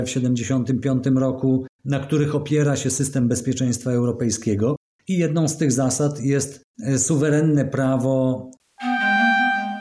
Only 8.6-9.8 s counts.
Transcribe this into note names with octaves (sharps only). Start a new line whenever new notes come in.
B3 G5
G#3
A#3
B3
G#3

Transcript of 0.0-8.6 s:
w 1975 roku, na których opiera się system bezpieczeństwa europejskiego. I jedną z tych zasad jest e, suwerenne prawo